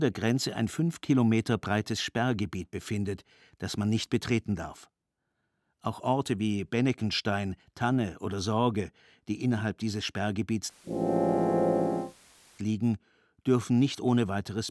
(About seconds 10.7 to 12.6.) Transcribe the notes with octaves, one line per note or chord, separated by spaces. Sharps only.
A1 D3 F3 G#3 C4 C#4